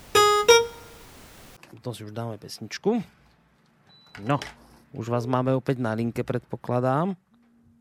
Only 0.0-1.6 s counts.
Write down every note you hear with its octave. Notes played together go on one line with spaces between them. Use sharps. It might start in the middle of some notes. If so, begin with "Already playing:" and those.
G#4
A#4